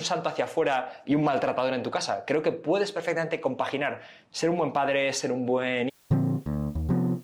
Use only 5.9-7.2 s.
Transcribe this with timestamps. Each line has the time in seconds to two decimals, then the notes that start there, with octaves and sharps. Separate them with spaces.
6.11 A#2 D3 F3 C4
6.46 D2
6.75 D#2
6.89 C3 F3 B3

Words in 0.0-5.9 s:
santo hacia afuera y un maltratador en tu casa. Creo que puedes perfectamente compaginar ser un buen padre, ser un buen